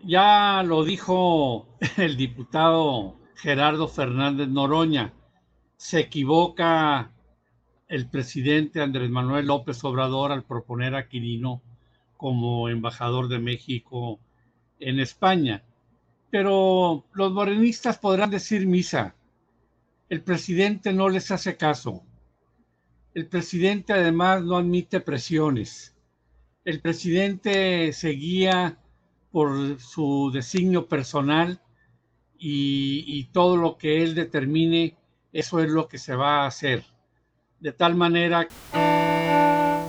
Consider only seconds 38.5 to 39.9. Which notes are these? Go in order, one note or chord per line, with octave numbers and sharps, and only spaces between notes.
E3 D4
D4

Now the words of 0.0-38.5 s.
ya lo dijo el diputado Gerardo Fernández Noroña. Se equivoca el presidente Andrés Manuel López Obrador al proponer a Quirino como embajador de México en España. Pero los morenistas podrán decir misa. El presidente no les hace caso. El presidente además no admite presiones. El presidente se guía por su designio personal y, todo lo que él determine, eso es lo que se va a hacer de tal manera